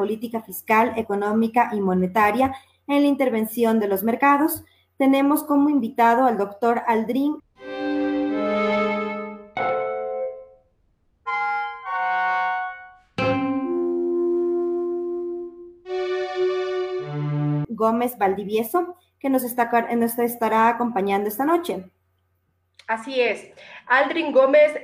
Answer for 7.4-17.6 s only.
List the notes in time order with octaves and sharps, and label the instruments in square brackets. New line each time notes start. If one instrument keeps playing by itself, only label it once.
[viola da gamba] D4 G4 C5
G#3 A4
[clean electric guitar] A4 A#4 C5 E5 F#5
[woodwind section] A#4 G#5 C6
[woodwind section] C5 A#5 C#6 [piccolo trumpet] F#5
[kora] C4 [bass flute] C#4
[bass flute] F4
[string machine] F#4 D5
D3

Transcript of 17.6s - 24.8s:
Gómez Valdivieso, que nos, está, nos estará acompañando esta noche. Así es. Aldrin Gómez